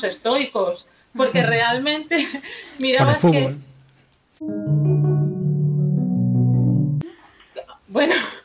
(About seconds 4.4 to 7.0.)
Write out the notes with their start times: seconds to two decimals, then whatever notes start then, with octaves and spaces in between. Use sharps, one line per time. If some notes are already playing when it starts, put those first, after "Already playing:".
Already playing: D#4
4.48 G#3
4.67 D3
4.85 D3 F#4
5.04 G#3 F#4
5.23 F#3
5.42 D3
5.60 D3
5.79 F#3
5.97 F#3 B3
6.16 B2
6.35 B2 B3
6.54 F#3 D4
6.72 D3